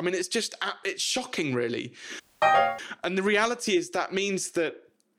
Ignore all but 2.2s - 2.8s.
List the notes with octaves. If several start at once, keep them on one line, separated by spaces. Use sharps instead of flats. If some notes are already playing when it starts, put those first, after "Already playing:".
D#5 G5
C#5 F5